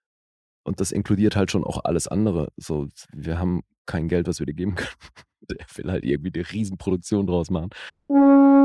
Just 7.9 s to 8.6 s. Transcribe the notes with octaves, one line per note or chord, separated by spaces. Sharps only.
C#4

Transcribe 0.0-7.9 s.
Und das inkludiert halt schon auch alles andere. So, wir haben kein Geld, was wir dir geben können. Der will halt irgendwie eine Riesenproduktion draus machen